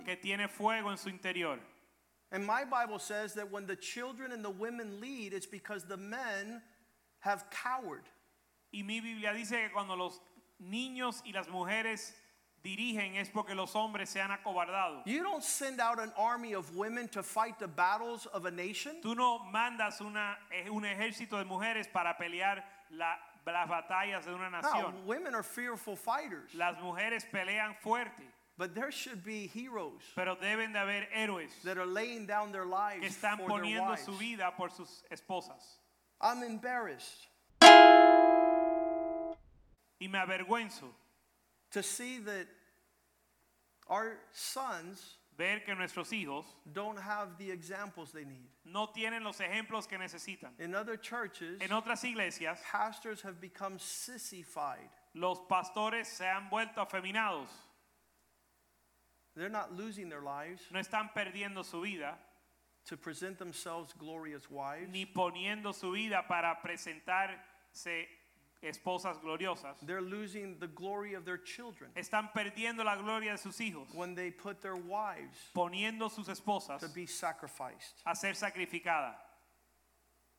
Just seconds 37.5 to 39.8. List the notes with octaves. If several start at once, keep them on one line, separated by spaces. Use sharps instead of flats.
E4 F4 G#4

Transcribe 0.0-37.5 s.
que tiene fuego en su interior. And my Bible says that when the children and the women lead, it's because the men have cowered. Y mi Biblia dice que cuando los niños y las mujeres dirigen es porque los hombres se han acobardado. You don't send out an army of women to fight the battles of a nation. Tú no mandas una, eh, un ejército de mujeres para pelear la- las batallas de una No, women are fearful fighters, Las mujeres pelean fuerte, but there should be heroes pero deben de haber héroes that are laying down their lives que están for their poniendo wives. su vida por sus esposas. I'm embarrassed